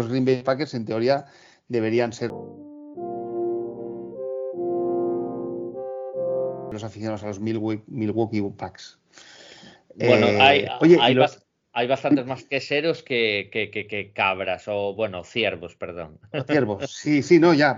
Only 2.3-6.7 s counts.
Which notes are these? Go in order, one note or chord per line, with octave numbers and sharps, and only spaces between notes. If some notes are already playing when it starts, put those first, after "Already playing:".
Already playing: G2 D3 F3 A#3
D4
C2 A#2 G3 F4
F4 A#4
G4 C5
C2 A#2 F3 C4 F4
F4
G4 C5
C2 C3 F3 G4 C5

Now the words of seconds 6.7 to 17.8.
los aficionados a los Milwaukee, Bucks. Bueno, hay, hay, bastantes más queseros que, que, cabras, o bueno, ciervos, perdón. Ciervos, sí, sí, no, ya,